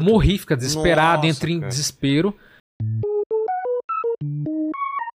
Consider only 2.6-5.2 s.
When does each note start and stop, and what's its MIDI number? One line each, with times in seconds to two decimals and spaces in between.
2.80 3.02 45
3.03 3.23 68
3.31 3.46 69
3.48 3.65 78
3.65 3.80 71
3.89 4.02 88
4.04 4.14 70
4.21 4.45 50
4.46 4.72 63
4.74 4.98 85
4.99 5.09 82